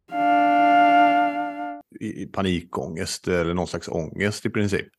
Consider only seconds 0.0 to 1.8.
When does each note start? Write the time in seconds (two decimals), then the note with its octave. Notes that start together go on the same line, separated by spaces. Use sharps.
0.12 D4 F5